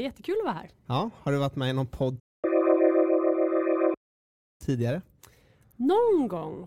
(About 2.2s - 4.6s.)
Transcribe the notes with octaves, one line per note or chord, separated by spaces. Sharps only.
E4 F#4 C5 D5 D#5